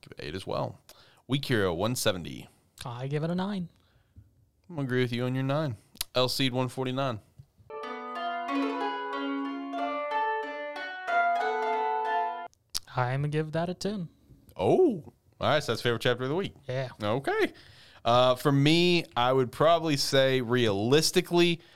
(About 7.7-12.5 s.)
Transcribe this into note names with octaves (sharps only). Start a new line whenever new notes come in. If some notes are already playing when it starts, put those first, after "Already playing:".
Already playing: A4 D5
B3
F4
C#4 C#5
B4
A4
B4
G#4
C#4
F4
F5
D4 D5
A4
D4
F#4
B3 F5
G#5
A4 F#5
F5
B3 F#5
F4 A5